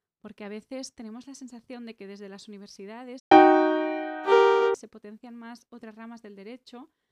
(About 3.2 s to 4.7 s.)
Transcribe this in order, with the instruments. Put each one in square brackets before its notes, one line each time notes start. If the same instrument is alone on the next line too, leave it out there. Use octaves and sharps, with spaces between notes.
[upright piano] D#4 F#4 G5
[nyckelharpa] G4 A#4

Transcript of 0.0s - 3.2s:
porque a veces tenemos la sensación de que desde las universidades